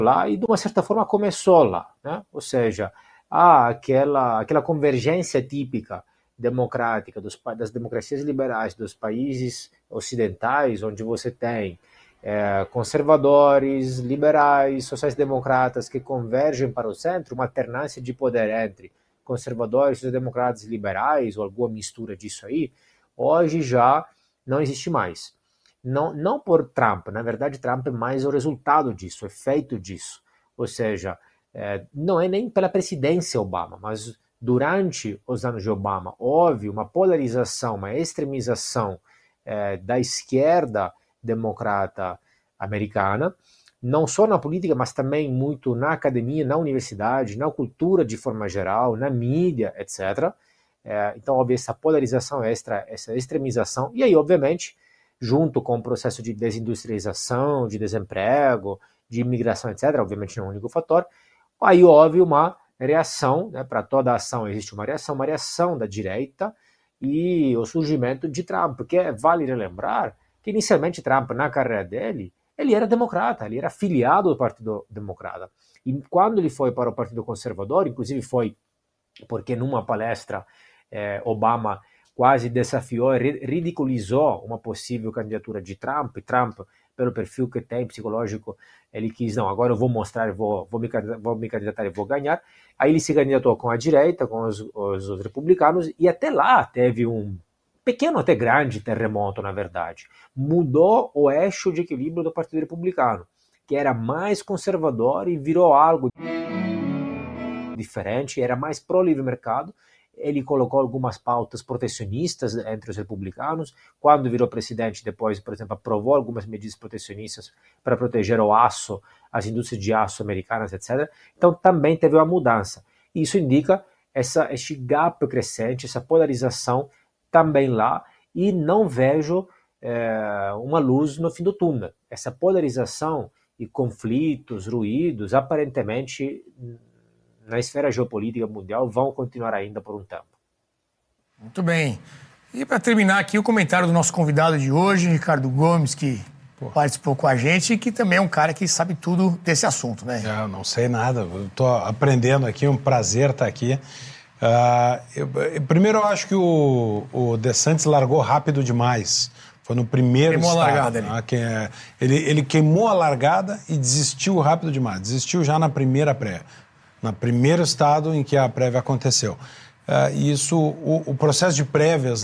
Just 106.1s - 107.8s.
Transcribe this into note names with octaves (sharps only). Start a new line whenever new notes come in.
E3 B3 E4
G#2 F#3 A3 E4
D3 F#3 C#4
E2 B2 A3
B2 A3 E4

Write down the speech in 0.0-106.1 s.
lá e de uma certa forma começou lá, né? Ou seja, há aquela aquela convergência típica democrática dos, das democracias liberais dos países ocidentais, onde você tem é, conservadores, liberais, sociais-democratas que convergem para o centro, uma alternância de poder entre conservadores, democratas e liberais, ou alguma mistura disso aí, hoje já não existe mais não, não por Trump, na verdade, Trump é mais o resultado disso, o efeito disso. Ou seja, é, não é nem pela presidência Obama, mas durante os anos de Obama houve uma polarização, uma extremização é, da esquerda democrata americana, não só na política, mas também muito na academia, na universidade, na cultura de forma geral, na mídia, etc. É, então houve essa polarização extra, essa extremização, e aí, obviamente, junto com o processo de desindustrialização, de desemprego, de imigração, etc., obviamente não é o único fator, aí houve uma reação, né, para toda ação existe uma reação, uma reação da direita e o surgimento de Trump, porque vale relembrar que inicialmente Trump, na carreira dele, ele era democrata, ele era filiado ao Partido Democrata. E quando ele foi para o Partido Conservador, inclusive foi porque numa palestra eh, Obama quase desafiou e ridiculizou uma possível candidatura de Trump. Trump, pelo perfil que tem psicológico, ele quis, não, agora eu vou mostrar, vou, vou, me, vou me candidatar e vou ganhar. Aí ele se candidatou com a direita, com os, os, os republicanos, e até lá teve um pequeno até grande terremoto, na verdade. Mudou o eixo de equilíbrio do Partido Republicano, que era mais conservador e virou algo